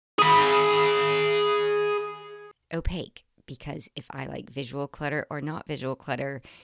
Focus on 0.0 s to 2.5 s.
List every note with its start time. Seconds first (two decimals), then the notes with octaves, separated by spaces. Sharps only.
0.18 G#4 B5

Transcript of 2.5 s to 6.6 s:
opaque? Because if I like visual clutter or not visual clutter,